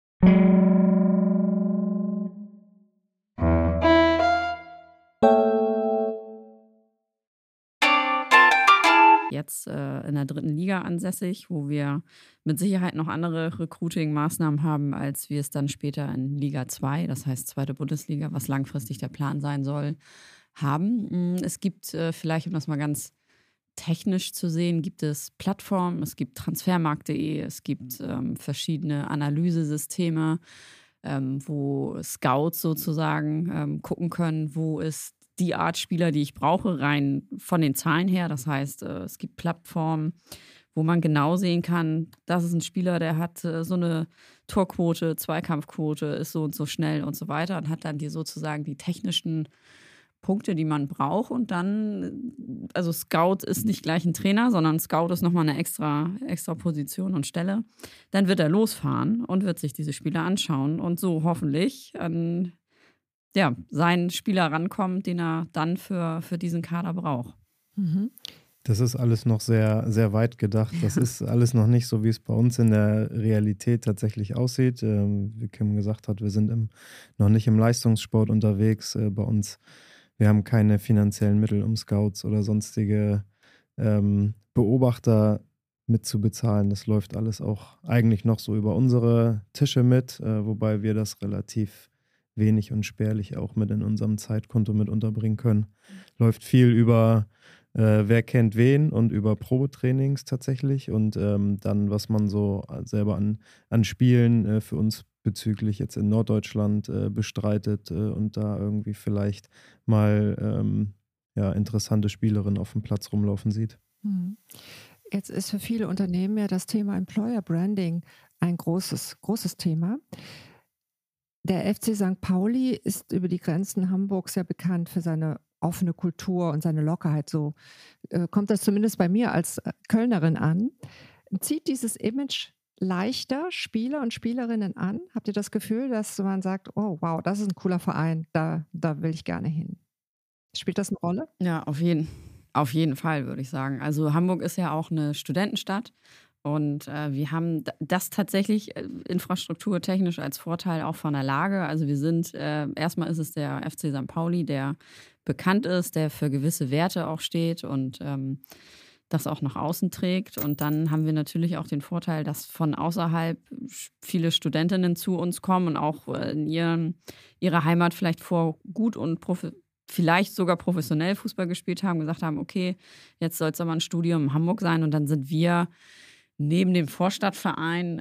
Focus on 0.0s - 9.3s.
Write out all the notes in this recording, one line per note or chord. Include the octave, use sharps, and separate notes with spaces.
F#3 G#3
E2
E4
F5
A3 A#3 A4 C#5 E5 G5
C4 D4 C#5 D5
C4 F4 A#4 A5
G5
G4 A#5 D6 F6
E4 G#4 A5 F6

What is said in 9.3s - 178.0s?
jetzt äh, in der dritten Liga ansässig, wo wir mit Sicherheit noch andere Recruiting-Maßnahmen haben, als wir es dann später in Liga 2, das heißt zweite Bundesliga, was langfristig der Plan sein soll, haben. Mm, es gibt äh, vielleicht, um das mal ganz technisch zu sehen, gibt es Plattformen, es gibt transfermarkt.de, es gibt ähm, verschiedene Analysesysteme ähm, wo Scouts sozusagen ähm, gucken können, wo ist die Art Spieler, die ich brauche, rein von den Zahlen her. Das heißt, äh, es gibt Plattformen, wo man genau sehen kann, das ist ein Spieler, der hat äh, so eine Torquote, Zweikampfquote, ist so und so schnell und so weiter und hat dann die sozusagen die technischen Punkte, die man braucht. Und dann, also Scout ist nicht gleich ein Trainer, sondern Scout ist nochmal eine extra, extra Position und Stelle. Dann wird er losfahren und wird sich diese Spieler anschauen und so hoffentlich an ja, seinen Spieler rankommen, den er dann für, für diesen Kader braucht. Mhm. Das ist alles noch sehr, sehr weit gedacht. Das ja. ist alles noch nicht so, wie es bei uns in der Realität tatsächlich aussieht. Ähm, wie Kim gesagt hat, wir sind im, noch nicht im Leistungssport unterwegs. Äh, bei uns wir haben keine finanziellen Mittel, um Scouts oder sonstige ähm, Beobachter mitzubezahlen. Das läuft alles auch eigentlich noch so über unsere Tische mit, äh, wobei wir das relativ wenig und spärlich auch mit in unserem Zeitkonto mit unterbringen können. Läuft viel über äh, wer kennt wen und über Probetrainings tatsächlich und ähm, dann, was man so selber an, an Spielen äh, für uns bezüglich jetzt in Norddeutschland äh, bestreitet äh, und da irgendwie vielleicht mal ähm, ja, interessante Spielerinnen auf dem Platz rumlaufen sieht. Mhm. Jetzt ist für viele Unternehmen ja das Thema Employer Branding ein großes, großes Thema. Der FC St. Pauli ist über die Grenzen Hamburgs ja bekannt für seine offene Kultur und seine Lockerheit. So äh, kommt das zumindest bei mir als äh, Kölnerin an. Zieht dieses Image leichter Spieler und Spielerinnen an? Habt ihr das Gefühl, dass man sagt, oh wow, das ist ein cooler Verein, da, da will ich gerne hin? Spielt das eine Rolle? Ja, auf jeden, auf jeden Fall, würde ich sagen. Also Hamburg ist ja auch eine Studentenstadt und äh, wir haben das tatsächlich äh, infrastrukturtechnisch als Vorteil auch von der Lage. Also wir sind, äh, erstmal ist es der FC St. Pauli, der bekannt ist, der für gewisse Werte auch steht und ähm, das auch nach außen trägt. Und dann haben wir natürlich auch den Vorteil, dass von außerhalb viele Studentinnen zu uns kommen und auch äh, in ihren, ihrer Heimat vielleicht vor gut und vielleicht sogar professionell Fußball gespielt haben, gesagt haben, okay, jetzt soll es aber ein Studium in Hamburg sein. Und dann sind wir neben dem Vorstadtverein